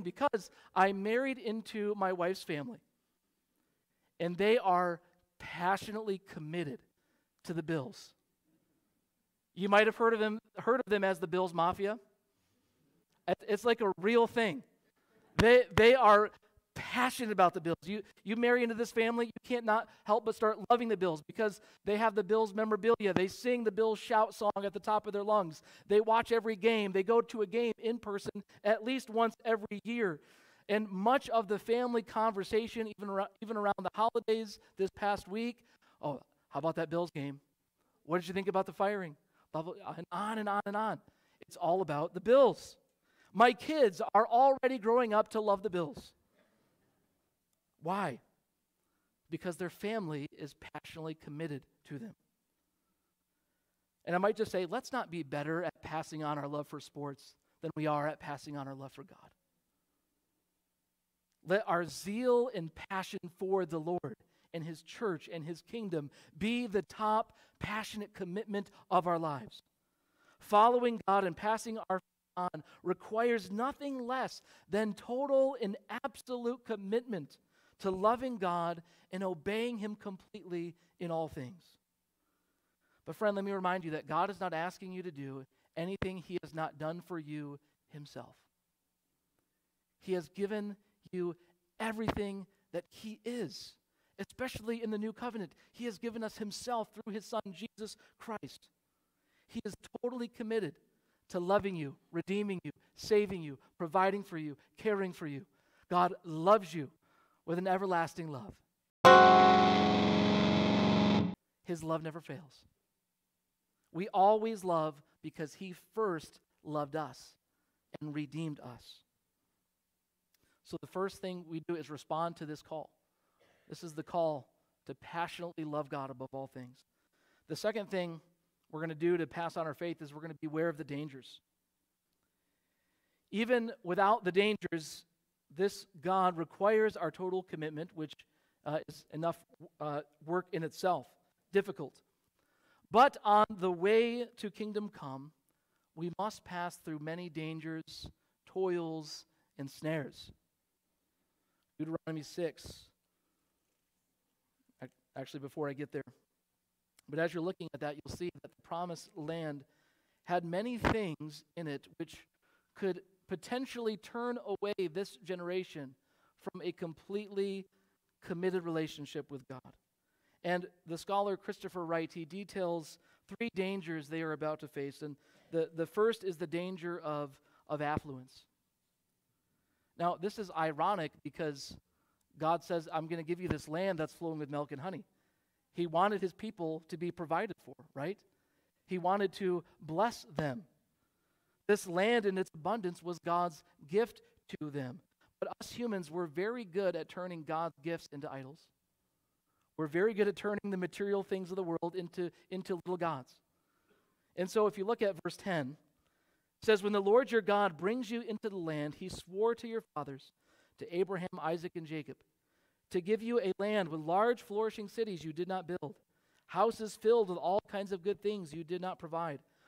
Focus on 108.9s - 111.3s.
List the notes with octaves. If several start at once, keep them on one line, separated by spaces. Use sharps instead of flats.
F#2 G#3 C4 F#4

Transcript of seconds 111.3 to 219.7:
His love never fails. We always love because He first loved us and redeemed us. So the first thing we do is respond to this call. This is the call to passionately love God above all things. The second thing we're going to do to pass on our faith is we're going to beware of the dangers. Even without the dangers, this God requires our total commitment, which uh, is enough uh, work in itself, difficult. But on the way to kingdom come, we must pass through many dangers, toils, and snares. Deuteronomy 6. Actually, before I get there. But as you're looking at that, you'll see that the promised land had many things in it which could potentially turn away this generation from a completely committed relationship with God. And the scholar Christopher Wright, he details three dangers they are about to face. And the, the first is the danger of, of affluence. Now, this is ironic because God says, I'm going to give you this land that's flowing with milk and honey. He wanted his people to be provided for, right? He wanted to bless them. This land in its abundance was God's gift to them. But us humans, we're very good at turning God's gifts into idols. We're very good at turning the material things of the world into, into little gods. And so if you look at verse 10, it says, When the Lord your God brings you into the land he swore to your fathers, to Abraham, Isaac, and Jacob, to give you a land with large, flourishing cities you did not build, houses filled with all kinds of good things you did not provide,